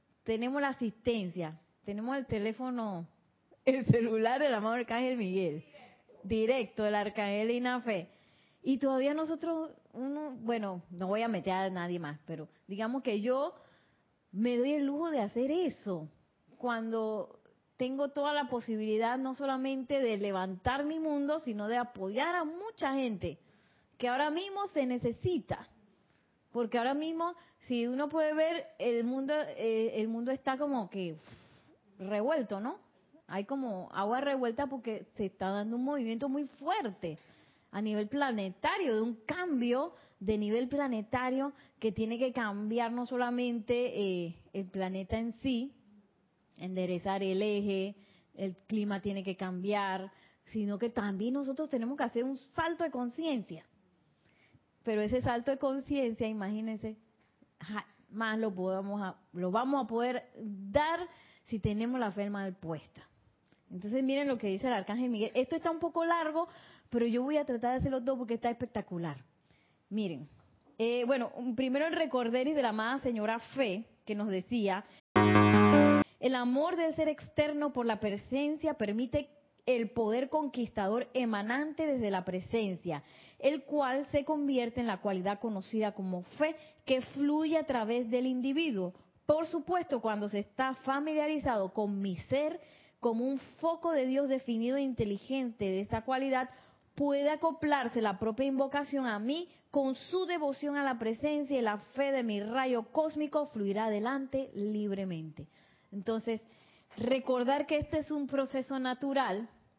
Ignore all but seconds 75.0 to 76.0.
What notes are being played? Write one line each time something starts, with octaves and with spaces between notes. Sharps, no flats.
G#2 F#4
G#2
G#3
D4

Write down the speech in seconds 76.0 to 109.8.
el amor del ser externo por la presencia permite el poder conquistador emanante desde la presencia, el cual se convierte en la cualidad conocida como fe que fluye a través del individuo. Por supuesto, cuando se está familiarizado con mi ser, como un foco de Dios definido e inteligente de esta cualidad, puede acoplarse la propia invocación a mí con su devoción a la presencia y la fe de mi rayo cósmico fluirá adelante libremente. Entonces, recordar que este es un proceso natural,